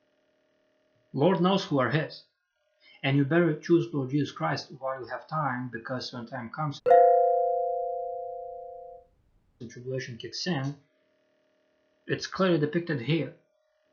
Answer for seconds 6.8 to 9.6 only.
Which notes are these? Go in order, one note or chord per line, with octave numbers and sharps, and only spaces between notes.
B4 C5 F5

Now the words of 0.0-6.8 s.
Lord knows who are His. And you better choose Lord Jesus Christ while you have time, because when time comes